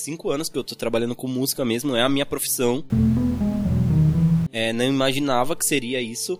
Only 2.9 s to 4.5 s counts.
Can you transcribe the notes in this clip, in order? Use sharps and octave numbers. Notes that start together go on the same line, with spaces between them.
E2 B2 A3
B3
G#3
E2 B2 F#3
D#3
E3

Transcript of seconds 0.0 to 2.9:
cinco anos que eu tô trabalhando com música mesmo, é a minha profissão.